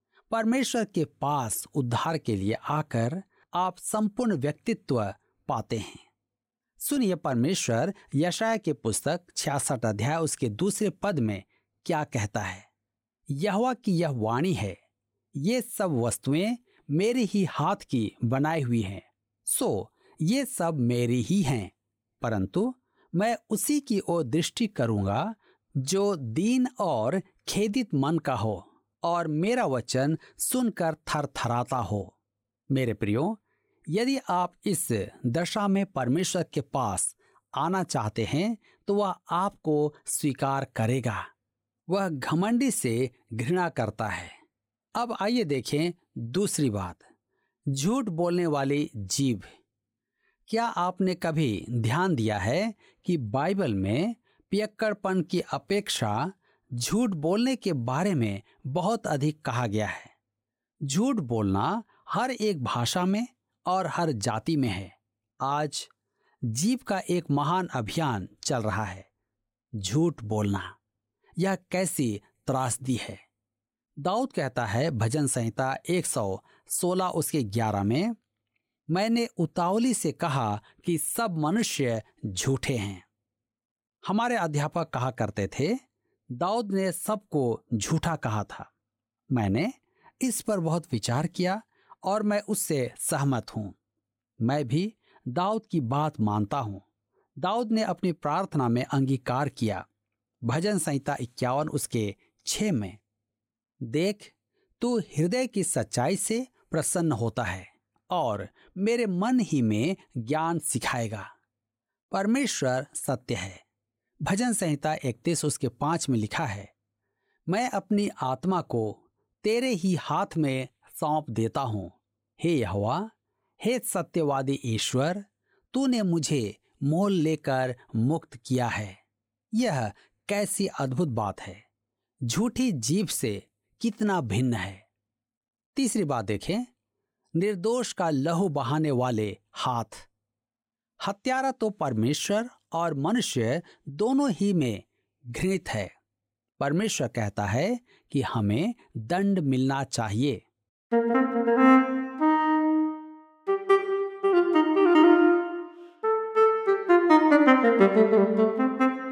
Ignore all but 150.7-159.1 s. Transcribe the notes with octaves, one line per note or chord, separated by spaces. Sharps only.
A#3
A#3
C4
A#3
A#3
C4
D#4
G4
G4
G4
F4
D#4
G4
F4
D#4
F4
A4
A4
G4
F4
D#4
D4
C4
A#3
G3
A3
A3
G3
A3
C4
C4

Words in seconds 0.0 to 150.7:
परमेश्वर के पास उद्धार के लिए आकर आप संपूर्ण व्यक्तित्व पाते हैं। सुनिए परमेश्वर यशाया के पुस्तक छियासठ अध्याय, उसके दूसरे पद में क्या कहता है? यहवा की यह वाणी है, ये सब वस्तुएँ मेरे ही हाथ की बनाई हुई हैं, सो ये सब मेरी ही हैं, परंतु मैं उसी की ओर दृष्टि करूँगा जो दीन और खेदित मन का हो और मेरा वचन सुनकर थर थराता हो। मेरे प्रियो, यदि आप इस दशा में परमेश्वर के पास आना चाहते हैं तो वह आपको स्वीकार करेगा। वह घमंडी से घृणा करता है। अब आइए देखें दूसरी बात, झूठ बोलने वाली जीव क्या आपने कभी ध्यान दिया है कि बाइबल में पियक्कड़पन की अपेक्षा झूठ बोलने के बारे में बहुत अधिक कहा गया है। झूठ बोलना हर एक भाषा में और हर जाति में है। आज जीव का एक महान अभियान चल रहा है। झूठ बोलना, यह कैसी त्रासदी है? दाऊद कहता है, भजन संहिता 116 उसके 11 में, मैंने उतावली से कहा कि सब मनुष्य झूठे हैं। हमारे अध्यापक कहा करते थे, दाऊद ने सबको झूठा कहा था। मैंने इस पर बहुत विचार किया और मैं उससे सहमत हूँ। मैं भी दाऊद की बात मानता हूँ। दाऊद ने अपनी प्रार्थना में अंगीकार किया। भजन संहिता इक्यावन उसके छ में, देख, तू हृदय की सच्चाई से प्रसन्न होता है और मेरे मन ही में ज्ञान सिखाएगा। परमेश्वर सत्य है। भजन संहिता इकतीस उसके पाँच में लिखा है, मैं अपनी आत्मा को तेरे ही हाथ में सौंप देता हूँ। हे यहोवा, हे सत्यवादी ईश्वर, तूने मुझे मोल लेकर मुक्त किया है। यह कैसी अद्भुत बात है, झूठी जीभ से कितना भिन्न है। तीसरी बात देखें, निर्दोष का लहू बहाने वाले हाथ। हत्यारा तो परमेश्वर और मनुष्य दोनों ही में घृणित है। परमेश्वर कहता है कि हमें दंड मिलना चाहिए,